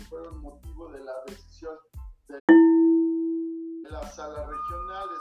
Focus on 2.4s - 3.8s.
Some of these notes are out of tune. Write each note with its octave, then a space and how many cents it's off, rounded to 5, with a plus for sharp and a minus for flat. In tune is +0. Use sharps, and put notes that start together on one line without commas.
E4 -5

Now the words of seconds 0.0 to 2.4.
fueron motivo de la decisión de